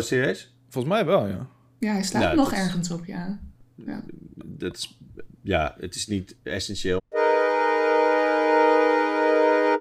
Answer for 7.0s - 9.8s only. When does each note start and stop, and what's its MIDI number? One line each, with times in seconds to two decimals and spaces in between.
7.14 9.75 63
7.14 9.75 68
7.14 9.75 70
7.14 9.75 71
7.14 9.75 75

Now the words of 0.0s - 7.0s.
serieus? Volgens mij wel, ja. Ja, hij staat Nou, nog dat ergens op, ja. ja. dat is, ja, het is niet essentieel,